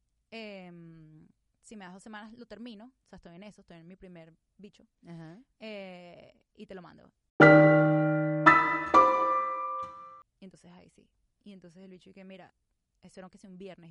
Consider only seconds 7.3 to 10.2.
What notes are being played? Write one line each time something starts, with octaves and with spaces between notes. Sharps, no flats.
D#3 D5 F6 B6
B5 D#6 E6 A6 B6
C5 B5 D6